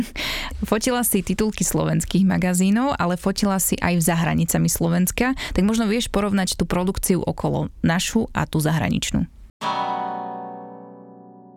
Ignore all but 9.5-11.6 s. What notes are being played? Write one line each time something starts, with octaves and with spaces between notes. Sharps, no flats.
B2 F#3 G3 A3 B3 C#4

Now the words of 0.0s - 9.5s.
fotila si titulky slovenských magazínov, ale fotila si aj v zahranicami Slovenska, tak možno vieš porovnať tú produkciu okolo našu a tú zahraničnú.